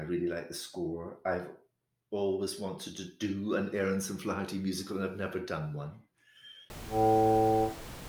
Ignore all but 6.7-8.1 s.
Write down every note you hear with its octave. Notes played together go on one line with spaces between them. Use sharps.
A2